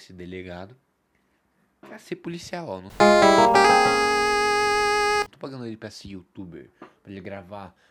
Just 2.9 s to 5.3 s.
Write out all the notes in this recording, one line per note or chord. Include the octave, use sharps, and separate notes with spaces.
G#3 F4
G3 E4
A#3
C#4 G4
C4 G#4
C#4